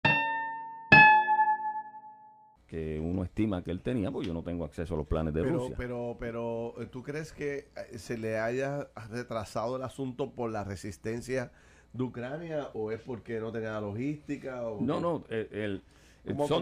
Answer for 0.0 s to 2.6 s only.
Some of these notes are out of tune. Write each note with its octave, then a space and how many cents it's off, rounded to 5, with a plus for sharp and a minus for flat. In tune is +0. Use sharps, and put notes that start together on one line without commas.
A5 +45
A5 -40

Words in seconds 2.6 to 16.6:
que, uno estima que él tenía, porque yo no tengo acceso a los planes de pero, Rusia. Pero, pero, ¿tú crees que se le haya retrasado el asunto por la resistencia de Ucrania o es porque no tenía logística? O no, no, el son